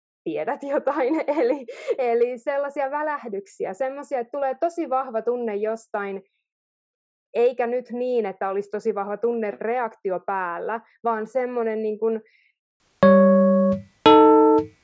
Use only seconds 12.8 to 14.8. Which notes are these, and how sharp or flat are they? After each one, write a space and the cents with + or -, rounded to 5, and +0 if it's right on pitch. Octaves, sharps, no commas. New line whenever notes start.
G3 +0 C#5 +0
D#4 +0 A4 +15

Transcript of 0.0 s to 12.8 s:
tiedät jotain, eli, eli sellaisia välähdyksiä, semmoisia, että tulee tosi vahva tunne jostain, eikä nyt niin, että olisi tosi vahva tunne reaktio päällä, vaan semmoinen niin kuin,